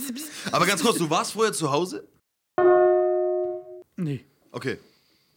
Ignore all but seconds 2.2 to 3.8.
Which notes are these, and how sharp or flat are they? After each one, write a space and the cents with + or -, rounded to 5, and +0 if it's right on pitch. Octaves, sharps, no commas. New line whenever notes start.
F#4 -45 D#5 +0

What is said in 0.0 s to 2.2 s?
Aber ganz kurz, du warst vorher zu Hause?